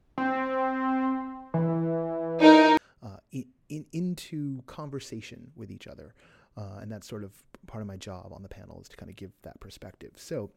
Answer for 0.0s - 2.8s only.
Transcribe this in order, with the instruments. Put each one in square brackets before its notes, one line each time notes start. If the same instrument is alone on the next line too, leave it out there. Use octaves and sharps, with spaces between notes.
[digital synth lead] C4
E3
[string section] D#4 A#4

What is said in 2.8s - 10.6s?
uh, in, in, into conversation with each other. Uh, and that's sort of part of my job on the panel is to kind of give that perspective. So